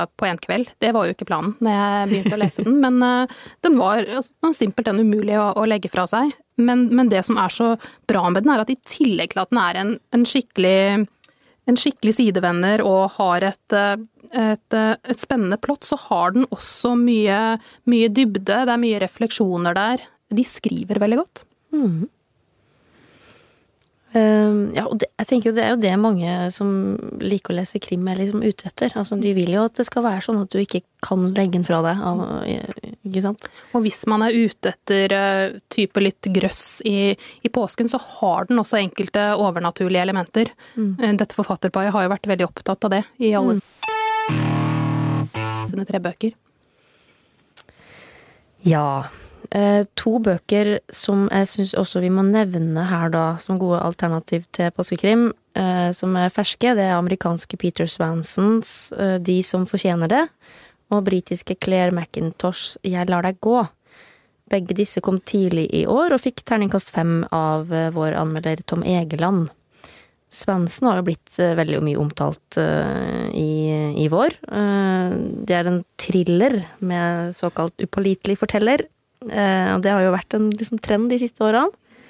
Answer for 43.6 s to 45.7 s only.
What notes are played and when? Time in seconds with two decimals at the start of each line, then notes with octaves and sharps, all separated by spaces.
43.84 A4 A5
44.29 A#2 D#3
45.36 A2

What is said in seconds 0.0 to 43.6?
på en kveld. Det var jo ikke planen når jeg begynte å lese den, men uh, den var altså, simpelthen umulig å, å, legge fra seg. Men, men, det som er så bra med den, er at i tillegg til at den er en, en skikkelig en skikkelig sidevenner og har et, eh, et, et, spennende plott, så har den også mye, mye dybde. Det er mye refleksjoner der de skriver veldig godt. Mm. Uh, ja, og det, jeg tenker jo det er jo det mange som liker å lese krim er liksom ute etter. Altså, de vil jo at det skal være sånn at du ikke kan legge den fra deg. Ikke sant? Og hvis man er ute etter uh, type litt grøss i, i, påsken, så har den også enkelte overnaturlige elementer. Mm. Uh, dette forfatterparet har jo vært veldig opptatt av det i alle mm.